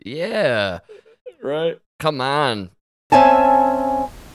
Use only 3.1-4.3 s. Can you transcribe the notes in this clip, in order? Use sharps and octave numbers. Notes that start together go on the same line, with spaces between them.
C4 C#4 E5 G#5 A5